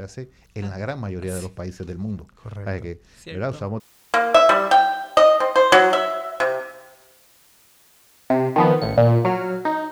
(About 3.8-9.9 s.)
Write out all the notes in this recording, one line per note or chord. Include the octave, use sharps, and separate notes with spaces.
A#3
E5
G3
G5
D#5
C4
C5
F#3
E5
C3
C3
D#3 F3 B3
A1 C#7
A#2
F#3 F6
D#4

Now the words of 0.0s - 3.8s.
hace en la gran mayoría de los países del mundo. Correcto. Que, Usamos